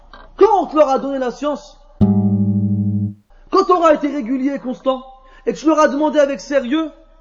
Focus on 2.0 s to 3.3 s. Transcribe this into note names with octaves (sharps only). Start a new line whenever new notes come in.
G#2 G3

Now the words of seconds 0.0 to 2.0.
quand on te leur a donné la science,